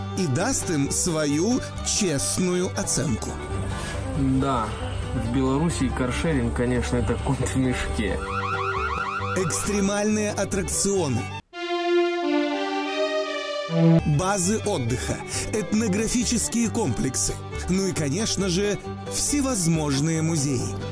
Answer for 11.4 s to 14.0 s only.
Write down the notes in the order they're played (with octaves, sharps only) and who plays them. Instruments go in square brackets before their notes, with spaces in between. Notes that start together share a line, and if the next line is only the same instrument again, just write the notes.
[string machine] F4
D4
G4
D#5
D5
E3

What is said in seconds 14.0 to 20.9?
базы отдыха, этнографические комплексы. Ну и, конечно же, всевозможные музеи.